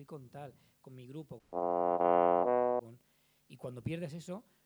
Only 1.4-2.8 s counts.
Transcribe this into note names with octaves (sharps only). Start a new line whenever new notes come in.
F2
F2
B2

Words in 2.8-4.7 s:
con Y cuando pierdes eso,